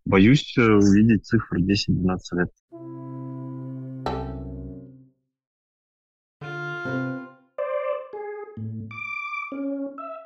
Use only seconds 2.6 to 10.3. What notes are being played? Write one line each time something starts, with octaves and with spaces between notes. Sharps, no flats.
C3 E4
C2 F#2 E3 G4 A4
D3 F4
C3 C4 B4
C5 D5
G#4
A2
D6
C#4
E5